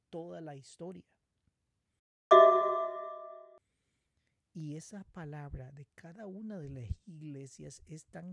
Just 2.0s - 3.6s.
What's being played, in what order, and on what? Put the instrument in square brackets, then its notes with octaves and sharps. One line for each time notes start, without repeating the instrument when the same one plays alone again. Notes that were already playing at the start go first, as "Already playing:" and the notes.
[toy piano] F#4 D#5 E5 D6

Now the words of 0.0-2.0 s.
toda la historia.